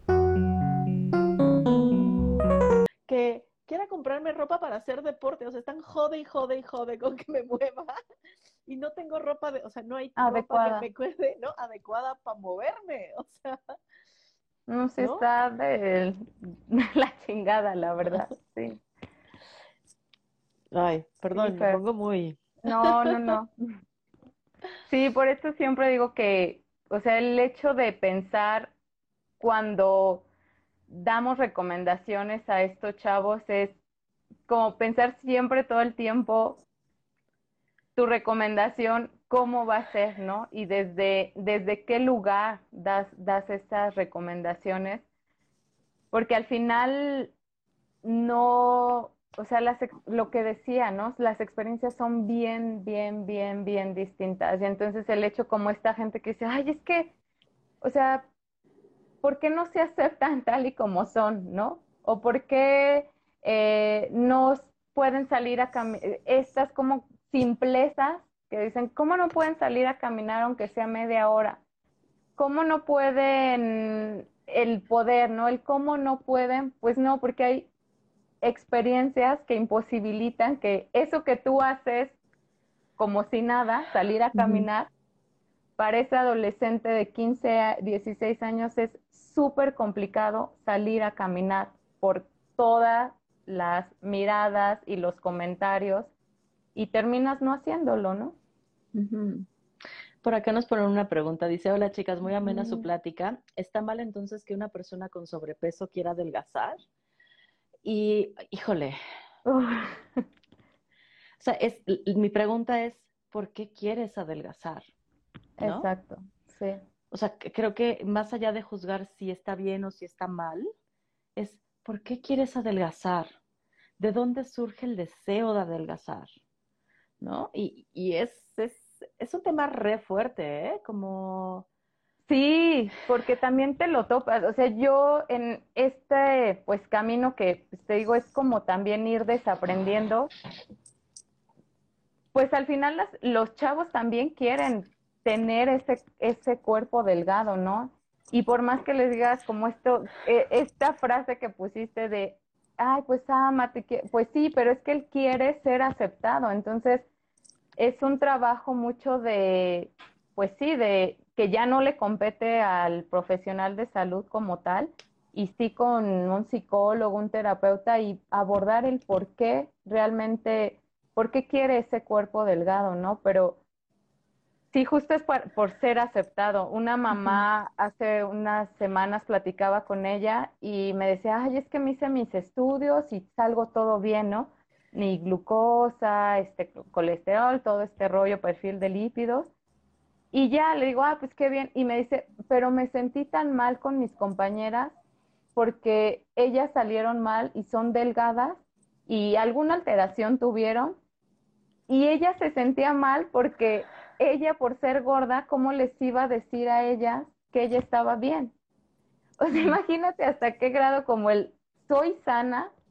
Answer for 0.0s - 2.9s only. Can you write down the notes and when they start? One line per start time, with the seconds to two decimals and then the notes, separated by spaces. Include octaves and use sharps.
0.08 F2 F#4 F#5
0.36 F#3
0.61 C#3
0.87 F#3
1.13 F#3 F4 F5
1.39 D#3 C#4 C#5
1.66 A#3 B3 B4
1.92 F#3
2.18 C#2
2.40 F#3 D#5
2.50 C#5
2.61 B4
2.70 F#3 A#4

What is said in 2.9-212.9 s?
que quiera comprarme ropa para hacer deporte, o sea, están jode y jode y jode con que me mueva y no tengo ropa de, o sea, no hay ropa que me cuide, ¿no? Adecuada para moverme, o sea. No se está de la chingada, la verdad, sí. Ay, perdón, me pongo muy. No, no, no. Sí, por eso siempre digo que, o sea, el hecho de pensar cuando damos recomendaciones a estos chavos es como pensar siempre todo el tiempo tu recomendación, cómo va a ser, ¿no? Y desde, desde qué lugar das, das estas recomendaciones, porque al final no, o sea, las, lo que decía, ¿no? Las experiencias son bien, bien, bien, bien distintas. Y entonces el hecho como esta gente que dice, ay, es que, o sea, ¿por qué no se aceptan tal y como son, ¿no? O por qué eh, no pueden salir a caminar, estas como simplezas que dicen, ¿cómo no pueden salir a caminar aunque sea media hora? ¿Cómo no pueden el poder, ¿no? El cómo no pueden, pues no, porque hay experiencias que imposibilitan que eso que tú haces como si nada, salir a caminar, para ese adolescente de 15 a 16 años es súper complicado salir a caminar por todas las miradas y los comentarios y terminas no haciéndolo, ¿no? Por acá nos ponen una pregunta. Dice, hola chicas, muy amena su plática. ¿Está mal entonces que una persona con sobrepeso quiera adelgazar? Y, híjole. o sea, es, mi pregunta es, ¿por qué quieres adelgazar? Exacto, sí. O sea, creo que más allá de juzgar si está bien o si está mal, es ¿por qué quieres adelgazar? ¿De dónde surge el deseo de adelgazar? ¿No? Y, y es, es, es, un tema re fuerte, ¿eh? Como... Sí, porque también te lo topas. O sea, yo en este, pues, camino que pues, te digo es como también ir desaprendiendo, pues al final las, los chavos también quieren tener ese, ese cuerpo delgado, ¿no? Y por más que les digas como esto, eh, esta frase que pusiste de, ay, pues amate, pues sí, pero es que él quiere ser aceptado, entonces es un trabajo mucho de, pues sí, de que ya no le compete al profesional de salud como tal, y sí con un psicólogo, un terapeuta, y abordar el por qué realmente, por qué quiere ese cuerpo delgado, ¿no? Pero Sí, justo es por, ser aceptado. Una mamá hace unas semanas platicaba con ella y me decía, ay, es que me hice mis estudios y salgo todo bien, ¿no? Ni glucosa, este colesterol, todo este rollo, perfil de lípidos. Y ya le digo, ah, pues qué bien. Y me dice, pero me sentí tan mal con mis compañeras porque ellas salieron mal y son delgadas y alguna alteración tuvieron. Y ella se sentía mal porque ella por ser gorda, ¿cómo les iba a decir a ellas que ella estaba bien? O sea, imagínate hasta qué grado como el soy sana